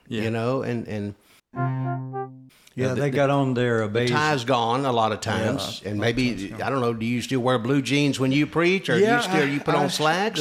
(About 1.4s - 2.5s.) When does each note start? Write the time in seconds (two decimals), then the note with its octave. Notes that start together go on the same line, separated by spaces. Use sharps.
1.57 C3 F4
1.85 F4
2.14 G4